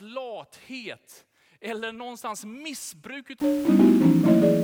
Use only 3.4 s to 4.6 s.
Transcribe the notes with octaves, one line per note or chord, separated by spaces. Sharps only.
D4 C#5
G3 B3 C#4 D#4 E4
A3 B3 D#4 E4 F#4 G4
E3 F3 C#4 D#4
F#3 A3 A#3 E4 C#5 D#5
E3 G#4 D5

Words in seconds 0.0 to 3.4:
lathet eller någonstans missbruk